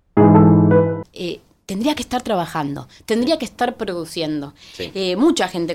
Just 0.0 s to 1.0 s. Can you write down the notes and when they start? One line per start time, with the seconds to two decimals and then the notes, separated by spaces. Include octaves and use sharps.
0.17 G#2 G#4
0.20 E3
0.35 A4
0.71 B4